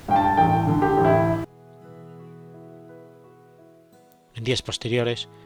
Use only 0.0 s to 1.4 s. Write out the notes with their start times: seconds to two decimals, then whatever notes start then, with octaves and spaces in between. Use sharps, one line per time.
0.08 G2 G5
0.16 A5
0.37 A1 G5
0.67 D3
0.82 G4
0.97 A1
1.05 E4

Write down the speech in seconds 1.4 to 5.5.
En días posteriores,